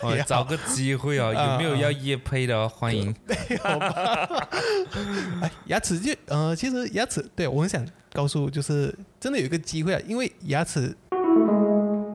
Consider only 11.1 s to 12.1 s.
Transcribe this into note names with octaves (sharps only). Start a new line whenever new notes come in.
F#4
E4
A3
G#3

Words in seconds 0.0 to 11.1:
也找个机会哦，有没有要夜配的哦？欢迎。好吧？哎，牙齿就呃，其实牙齿对我很想告诉，就是真的有一个机会啊，因为牙齿